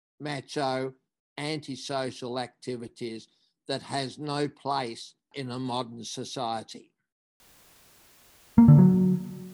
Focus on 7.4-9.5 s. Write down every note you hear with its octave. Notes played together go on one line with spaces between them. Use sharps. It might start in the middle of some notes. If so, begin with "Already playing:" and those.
A#3
D3
F#3